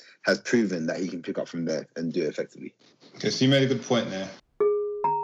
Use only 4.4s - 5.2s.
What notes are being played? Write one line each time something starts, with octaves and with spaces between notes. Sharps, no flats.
G#4
A#5